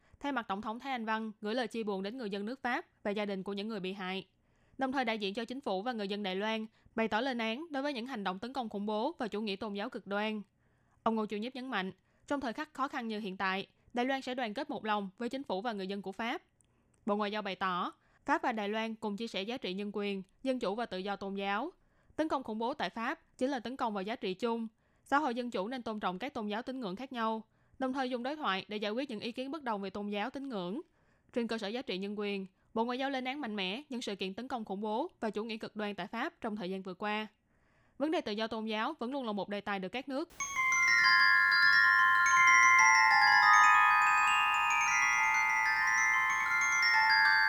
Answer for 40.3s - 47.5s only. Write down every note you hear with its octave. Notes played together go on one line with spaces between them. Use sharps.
C#6 C#7
C6 C7
F6 C7
B6
F6 A#6
A6
C6 G#6
A6
C#6 G#6
F6
F6 G#6
C#6 A6
A#6
C6
C6
F6
C#7
C6
C7
C6 B6
C6 C7
A5 B6
A5 A#6
G#5 A6
G#6
B5 A6
D#6 A#6
C#7
B5 D#7
C#6
G6
D#7
G6 E7
E7
C#6 F7
D6
A#5 D#7
A#5 D7
C#7
F6 B6
C7
C#6 B6
C7
A5
C#7
F#6 C7
A5 B6
G6 A6
A#6
C6
B6
E6 C7
C6
C#6 C#7
C#7
F6
C7
C#6 C#7
C7
C#6 A#6
A5 A6
G6 G#6
D6 G6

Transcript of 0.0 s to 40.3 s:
thay mặt Tổng thống Thái Anh Văn gửi lời chia buồn đến người dân nước Pháp và gia đình của những người bị hại. Đồng thời đại diện cho chính phủ và người dân Đài Loan bày tỏ lên án đối với những hành động tấn công khủng bố và chủ nghĩa tôn giáo cực đoan. Ông Ngô Chiêu Nhiếp nhấn mạnh, trong thời khắc khó khăn như hiện tại, Đài Loan sẽ đoàn kết một lòng với chính phủ và người dân của Pháp. Bộ Ngoại giao bày tỏ, Pháp và Đài Loan cùng chia sẻ giá trị nhân quyền, dân chủ và tự do tôn giáo. Tấn công khủng bố tại Pháp chính là tấn công vào giá trị chung. Xã hội dân chủ nên tôn trọng các tôn giáo tín ngưỡng khác nhau, đồng thời dùng đối thoại để giải quyết những ý kiến bất đồng về tôn giáo tín ngưỡng. Trên cơ sở giá trị nhân quyền, Bộ Ngoại giao lên án mạnh mẽ những sự kiện tấn công khủng bố và chủ nghĩa cực đoan tại Pháp trong thời gian vừa qua. Vấn đề tự do tôn giáo vẫn luôn là một đề tài được các nước